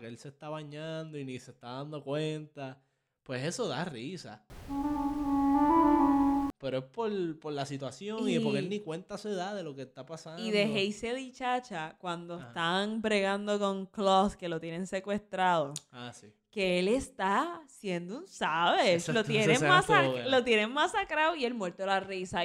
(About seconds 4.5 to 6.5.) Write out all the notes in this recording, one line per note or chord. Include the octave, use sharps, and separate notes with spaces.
C#4
D4
C#4
D4
C#4
D4
E4
D4
C#4